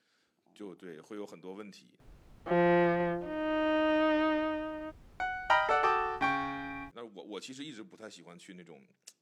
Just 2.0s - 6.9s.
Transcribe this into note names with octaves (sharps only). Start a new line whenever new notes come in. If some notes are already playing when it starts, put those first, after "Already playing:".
F3
D#4
F#5
D#5 G5 A#5 B5 F6
A4 D5 F#5
F#4 A4 G5 A5 D6 D#6
C#3 G5 C#6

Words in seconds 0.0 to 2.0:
就对，会有很多问题。